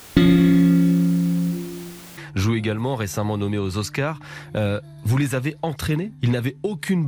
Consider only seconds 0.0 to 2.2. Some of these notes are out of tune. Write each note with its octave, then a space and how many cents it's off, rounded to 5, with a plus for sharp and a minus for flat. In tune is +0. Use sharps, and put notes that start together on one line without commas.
F3 -10 C#4 +0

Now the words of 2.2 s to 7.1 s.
joue également, récemment nommé aux Oscars. Euh, vous les avez entraînés? Ils n'avaient aucune